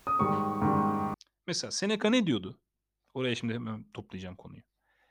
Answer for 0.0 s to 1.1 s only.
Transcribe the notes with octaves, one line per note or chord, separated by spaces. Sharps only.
D#6
G#2 D#3 G3 C#6
G#2 D#3 G3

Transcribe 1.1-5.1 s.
Mesela Seneca ne diyordu? Oraya şimdi hemen toplayacağım konuyu.